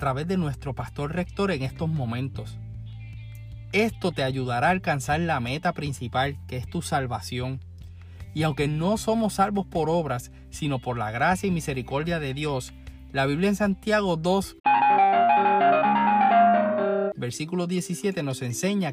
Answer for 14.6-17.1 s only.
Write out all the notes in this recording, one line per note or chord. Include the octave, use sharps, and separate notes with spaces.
C3 G#5
A#5
G#5
G3
G5
A#2 F5
G#5
G3
G#5
C#3 F5
D#5
G#3 G#5
A#5
A#2 G#5
G5
G#3 F5
A#2 D#5
G3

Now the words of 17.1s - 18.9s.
versículo 17 nos enseña